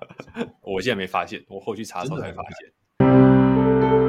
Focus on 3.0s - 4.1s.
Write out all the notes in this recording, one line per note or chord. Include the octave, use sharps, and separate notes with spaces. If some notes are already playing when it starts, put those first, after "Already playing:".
Already playing: C2 C3 G3 C4 G4
A4
A4